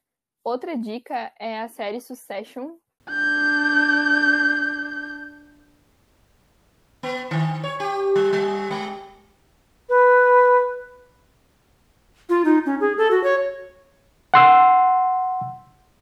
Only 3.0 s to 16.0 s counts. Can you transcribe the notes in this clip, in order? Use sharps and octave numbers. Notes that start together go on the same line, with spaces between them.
D4 G6
B3
D#3
C#5
G4
G3
G3
G#3
B4
F4
D#4
C#4
G#4
A4
F#4
C#5
F#5 C6 E6